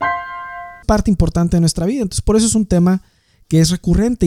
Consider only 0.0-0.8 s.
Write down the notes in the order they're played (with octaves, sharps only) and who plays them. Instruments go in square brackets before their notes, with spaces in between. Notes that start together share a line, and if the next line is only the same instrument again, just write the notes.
[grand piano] F5 C6 G6 B6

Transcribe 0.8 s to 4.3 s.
parte importante de nuestra vida, entonces por eso es un tema que es recurrente